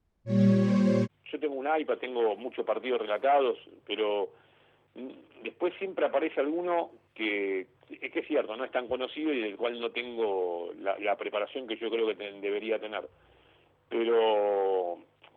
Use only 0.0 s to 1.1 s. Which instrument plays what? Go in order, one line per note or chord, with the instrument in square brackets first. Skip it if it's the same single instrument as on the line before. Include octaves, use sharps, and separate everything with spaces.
[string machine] A#2 G3 C#5
C5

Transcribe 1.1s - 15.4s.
Yo tengo un iPad, tengo muchos partidos relatados, pero mm, después siempre aparece alguno que es que es cierto, no es tan conocido y del cual no tengo la, preparación que yo creo que debería tener. Pero